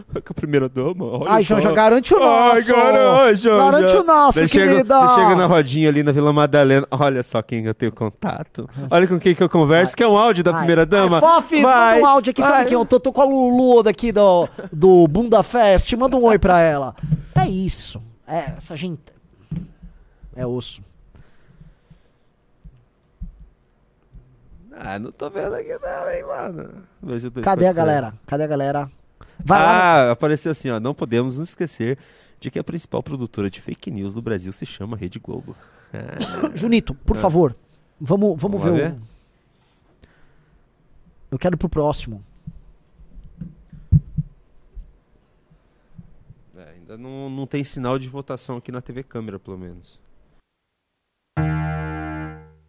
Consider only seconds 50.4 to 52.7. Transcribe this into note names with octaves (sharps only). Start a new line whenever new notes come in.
D#2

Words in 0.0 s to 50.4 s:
com a primeira dama. Ai, só." Janja, garante o Ai, nosso. garante, Janja. Garante o nosso, Daí chega, querida. daí chega na rodinha ali na Vila Madalena. Olha só quem eu tenho contato. Olha com quem que eu converso, que é um áudio da Ai, primeira dama. Ai, Fofis, manda um áudio aqui, sabe quem? Eu tô, tô com a Lulu daqui do, do Bunda Fest. Manda um oi pra ela. É isso. É, essa gente. É osso. Ah, não tô vendo aqui não, hein, mano. Cadê a galera? Cadê a galera? Vai lá. Ah, apareceu assim, ó. Não podemos nos esquecer de que a principal produtora de fake news do Brasil se chama Rede Globo. Junito, por favor. Vamos, vamos, Ah. Vamos ver, lá o. Eu quero ir pro próximo. É, ainda não, não tem sinal de votação aqui na TV Câmera, pelo menos.